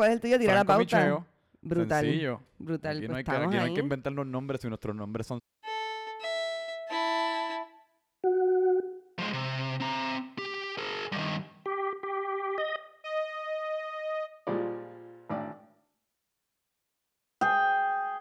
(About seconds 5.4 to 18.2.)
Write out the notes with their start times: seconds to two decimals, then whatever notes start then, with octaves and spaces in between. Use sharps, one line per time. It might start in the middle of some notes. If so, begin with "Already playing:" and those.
5.64 A4
6.20 E5
6.88 E4 A5
8.24 F#4
9.19 F3 G#3
9.33 C3
9.80 C4 A#5
10.38 G4
10.78 G#4 A#4
11.12 G2 D#3
11.66 G4
12.03 G4
12.58 D#5
13.04 D#5
14.47 A#2 F3 G3 G#3 D5
15.29 G#1 A2 D4 D5
17.41 G#4 G5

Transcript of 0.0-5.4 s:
¿Cuál es el tuyo? Tira la pauta. Micheo. Brutal. Sencillo. Brutal. Aquí no, Pues hay que, aquí no hay que inventarnos nombres si nuestros nombres son